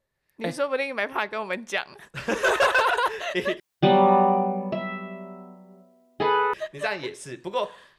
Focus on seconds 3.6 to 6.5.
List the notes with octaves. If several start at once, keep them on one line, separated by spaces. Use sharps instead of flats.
F#3 G3 B3
E5
G#4 A4 B4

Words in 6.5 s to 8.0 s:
你这样也是。不过，